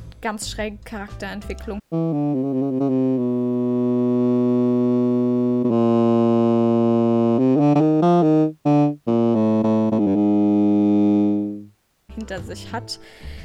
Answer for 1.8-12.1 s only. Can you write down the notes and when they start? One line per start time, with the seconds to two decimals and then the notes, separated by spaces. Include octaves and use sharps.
1.92 E3
2.13 D3
2.34 C3
2.43 C#3
2.53 C3
2.62 C#3
2.71 C3
2.80 C#3
2.89 C3
3.18 B2
5.64 B2
5.71 A#2
7.39 C3
7.56 D#3
7.60 D3
7.75 D3
7.81 D#3
8.02 F3
8.23 D#3
8.65 D3
9.07 A#2
9.35 A2
9.63 A2
9.91 A2
9.99 G#2
10.07 G2
10.15 G#2